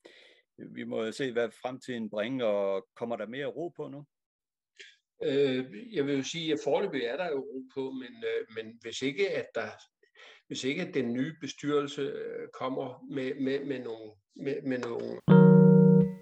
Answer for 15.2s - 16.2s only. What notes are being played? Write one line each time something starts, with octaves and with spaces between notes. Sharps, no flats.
D#3 F#3 A#4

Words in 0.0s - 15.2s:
vi må se, hvad fremtiden bringer, og kommer der mere ro på nu? Øh, jeg vil jo sige, at forløbig er der jo ro på, men, øh, men hvis ikke at der hvis ikke at den nye bestyrelse øh, kommer med, med, med nogle, med, med nogle